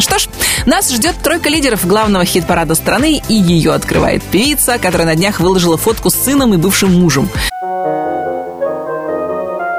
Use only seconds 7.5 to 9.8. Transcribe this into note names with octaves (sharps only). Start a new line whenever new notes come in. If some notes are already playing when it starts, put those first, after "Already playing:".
Already playing: F#5
F#3
D#3
F2
F2
F2
C#5
D#3 D#5
D#3 C5
F2 D#5
F#3 D#5
F2
F5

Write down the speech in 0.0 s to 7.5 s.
Что ж, нас ждет тройка лидеров главного хит-парада страны, и ее открывает певица, которая на днях выложила фотку с сыном и бывшим мужем,